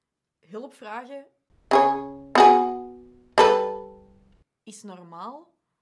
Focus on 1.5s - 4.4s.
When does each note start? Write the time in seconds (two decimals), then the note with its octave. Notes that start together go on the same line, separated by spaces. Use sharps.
1.71 C#3 G#4 C#5
2.35 B3 F#4 G#4
3.38 G3 A4 B4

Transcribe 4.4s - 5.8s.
is normaal,